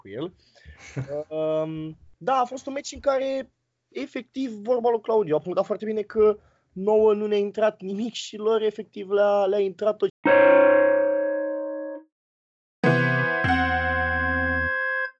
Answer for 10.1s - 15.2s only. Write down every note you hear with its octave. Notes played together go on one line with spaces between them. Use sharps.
D#4 C5 C#5
C3 E3 B3 C5 G#6
E2 C4 F#5